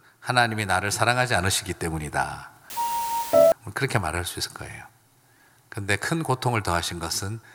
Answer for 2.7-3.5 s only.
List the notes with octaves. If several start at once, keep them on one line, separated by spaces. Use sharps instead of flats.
A#5
D5 E5